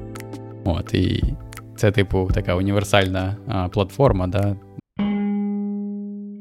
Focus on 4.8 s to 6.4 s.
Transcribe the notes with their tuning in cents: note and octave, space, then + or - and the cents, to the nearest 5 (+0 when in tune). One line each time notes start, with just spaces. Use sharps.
G#3 -35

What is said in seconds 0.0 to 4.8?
От, І це, типу, така універсальна а, платформа, да,